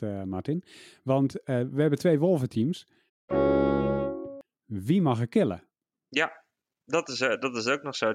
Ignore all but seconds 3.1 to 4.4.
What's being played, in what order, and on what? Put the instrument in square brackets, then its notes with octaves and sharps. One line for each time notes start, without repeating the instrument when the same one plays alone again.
[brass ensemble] C#2 [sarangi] C#4 [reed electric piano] E4 F#4 C#5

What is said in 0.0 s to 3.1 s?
uh, Martin. Want uh, we hebben twee wolventeams.